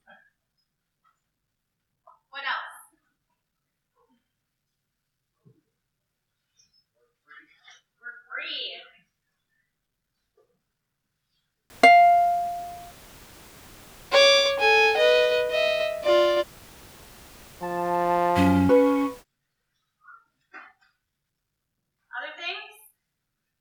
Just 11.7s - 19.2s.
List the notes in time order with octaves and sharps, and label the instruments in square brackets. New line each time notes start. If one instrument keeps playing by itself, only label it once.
[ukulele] F5
[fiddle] C#5 D6
A4 G#5
B4 D#5
D#5 E5
F4 D5
[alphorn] F3 [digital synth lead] A5
[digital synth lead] F#2 [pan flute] C#4
[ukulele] B4 [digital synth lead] C#6